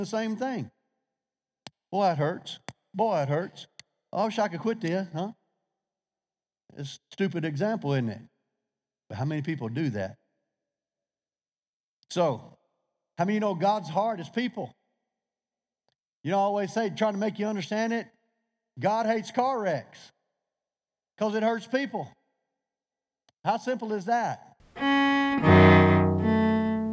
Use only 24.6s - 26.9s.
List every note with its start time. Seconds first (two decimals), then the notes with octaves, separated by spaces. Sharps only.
24.78 C#4
25.41 F#2 D#3
26.21 A3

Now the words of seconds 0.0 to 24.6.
the same thing. Boy, it hurts. Boy, it hurts. I wish I could quit this, huh? It's a stupid example, isn't it? But how many people do that? So, how many you know God's heart is people? You know, I always say, trying to make you understand it, God hates car wrecks because it hurts people. How simple is that?